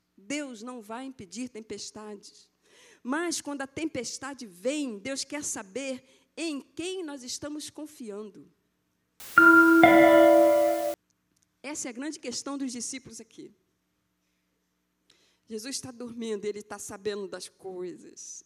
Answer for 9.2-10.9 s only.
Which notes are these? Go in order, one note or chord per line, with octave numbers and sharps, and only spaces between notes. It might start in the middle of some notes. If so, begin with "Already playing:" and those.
E4 F6
D5 E5 F5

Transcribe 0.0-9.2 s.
Deus não vai impedir tempestades. Mas quando a tempestade vem, Deus quer saber em quem nós estamos confiando.